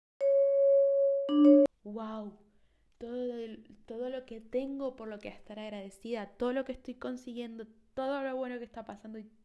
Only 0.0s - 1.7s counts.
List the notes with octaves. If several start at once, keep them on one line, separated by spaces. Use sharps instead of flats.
C#5
D4
C#5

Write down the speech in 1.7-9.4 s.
wow, todo, todo lo que tengo por lo que estar agradecida, todo lo que estoy consiguiendo, todo lo bueno que está pasando y